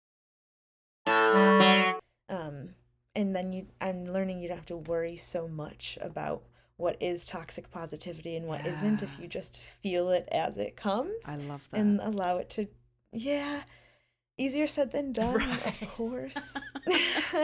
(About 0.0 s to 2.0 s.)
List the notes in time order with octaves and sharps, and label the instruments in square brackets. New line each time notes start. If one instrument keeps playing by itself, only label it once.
[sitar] A2 [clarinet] A5
[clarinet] G3
[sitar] F#3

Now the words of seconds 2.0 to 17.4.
Um, and then you, I'm learning you don't have to worry so much about what is toxic positivity and what not if you just feel it as it comes I love that. and allow it to, yeah, easier said than done, of course.